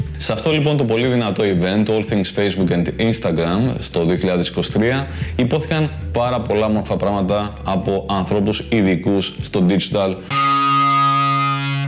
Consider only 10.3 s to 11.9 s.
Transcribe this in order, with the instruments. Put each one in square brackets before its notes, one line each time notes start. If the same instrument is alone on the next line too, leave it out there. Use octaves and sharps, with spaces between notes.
[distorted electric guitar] C#3 [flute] D#6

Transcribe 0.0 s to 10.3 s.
Σε αυτό λοιπόν το πολύ δυνατό event, All Things Facebook and Instagram, στο 2023, υπόθηκαν πάρα πολλά μορφά πράγματα από ανθρώπους ειδικούς στο digital